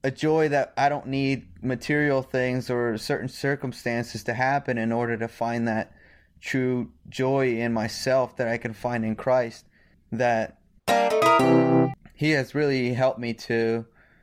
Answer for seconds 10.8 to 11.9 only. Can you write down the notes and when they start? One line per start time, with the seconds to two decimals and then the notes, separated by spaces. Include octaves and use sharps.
10.88 G3 A#3 D4
11.10 A3 D#4
11.22 E4 A#4 D#6
11.39 C3 E3 G4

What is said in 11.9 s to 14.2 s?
he has really helped me to